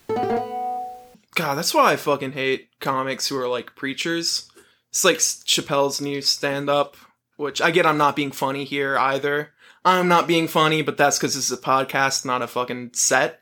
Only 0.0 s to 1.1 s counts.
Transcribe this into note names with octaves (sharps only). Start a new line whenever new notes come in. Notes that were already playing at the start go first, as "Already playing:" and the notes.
A4
B3
G4
A#3
B3